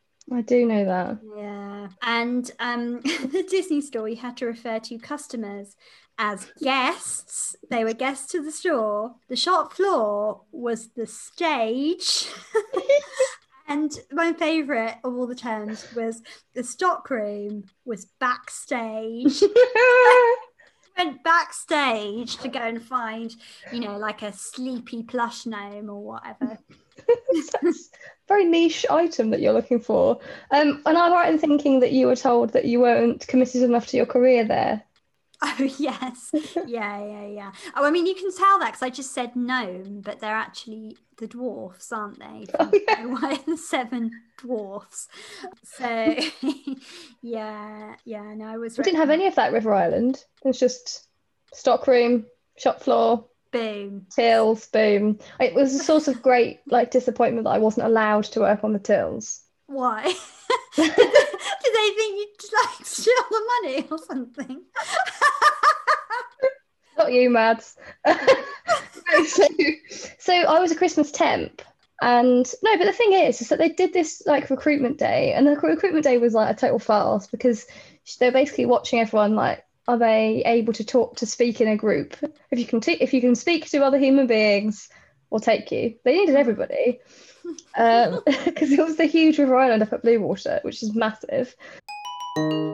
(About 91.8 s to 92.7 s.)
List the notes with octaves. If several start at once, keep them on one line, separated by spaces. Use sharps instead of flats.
G#5
B5
B5
D#3 D#5
G#4